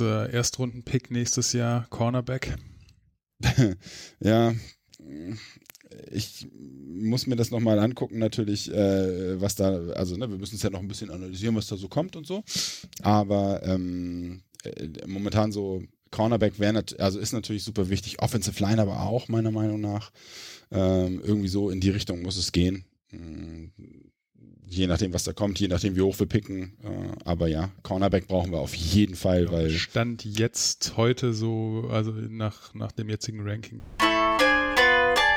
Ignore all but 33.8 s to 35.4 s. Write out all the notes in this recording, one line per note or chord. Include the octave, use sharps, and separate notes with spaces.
A3 E4 A4
D4 G#4 C5 G#5
B3 F4 B4
G#4 D5 A5